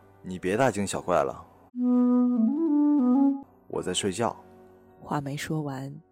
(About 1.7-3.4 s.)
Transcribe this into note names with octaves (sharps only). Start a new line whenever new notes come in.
B3
A3
C#4
D4
E4
D4
B3
C#4